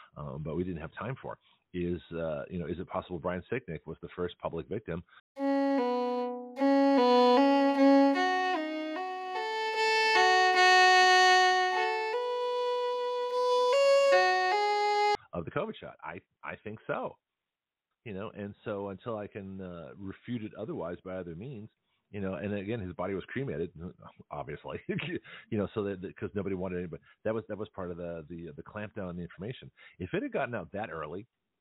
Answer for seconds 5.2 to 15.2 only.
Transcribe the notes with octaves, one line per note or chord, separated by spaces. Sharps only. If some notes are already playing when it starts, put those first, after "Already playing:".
C#4
B3
C#4
B3
C#4
C#4
F#4
D#4
F#4
A4
A4
F#4
F#4
A4
B4
B4
C#5
F#4
G#4